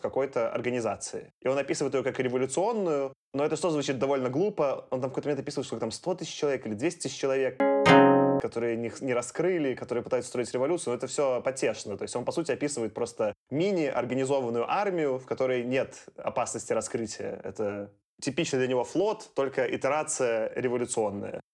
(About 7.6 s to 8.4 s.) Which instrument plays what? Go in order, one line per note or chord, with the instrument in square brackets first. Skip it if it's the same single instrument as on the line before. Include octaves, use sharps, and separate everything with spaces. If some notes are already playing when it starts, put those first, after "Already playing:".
Already playing: [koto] G#3 C#4 G#4
C#3 F#3 C4 D#4